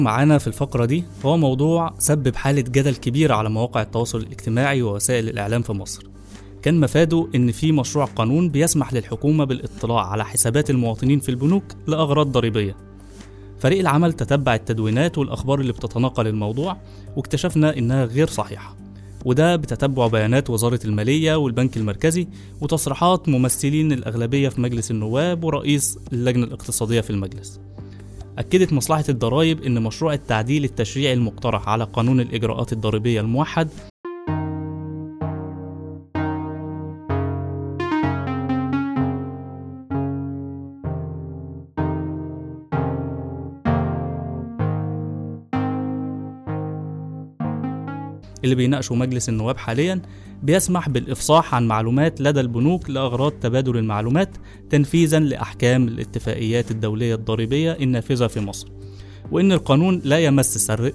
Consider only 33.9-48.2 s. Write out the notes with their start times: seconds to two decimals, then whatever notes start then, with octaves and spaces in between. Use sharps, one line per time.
34.05 F4
34.27 F#2 D#3 D#4
35.21 F#2 D#3
36.15 F#2 D#3 D#4
37.09 F#2 C#3
37.80 F4
37.91 D#4
38.03 F#2 C#3 C#4
38.27 C4
38.49 C4
38.73 C#4
38.96 F#2 C#3 C4
39.90 F#2 C#3 C#4
40.84 F2 C3 D#3
41.77 F2 C3 D#3 D#4
42.72 F2 C3 D#3 C#4
43.65 F2 C3 D#3 A#3
44.59 G#2 D#3
45.53 G#2 D#3 C4
46.47 G#2 D#3
47.40 G#2 D#3 A#3
47.64 C4
47.87 C#4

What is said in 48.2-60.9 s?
اللي بيناقشه مجلس النواب حاليا بيسمح بالإفصاح عن معلومات لدى البنوك لأغراض تبادل المعلومات تنفيذا لأحكام الاتفاقيات الدولية الضريبية النافذة في مصر. وإن القانون لا يمس سر-